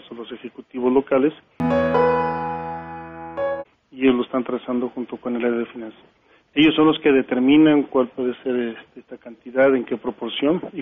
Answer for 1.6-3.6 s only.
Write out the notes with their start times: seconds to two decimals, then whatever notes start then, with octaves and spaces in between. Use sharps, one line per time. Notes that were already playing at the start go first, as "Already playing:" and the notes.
Already playing: E2 E3 B3 E4
1.70 C#5
1.94 B4
3.37 C#5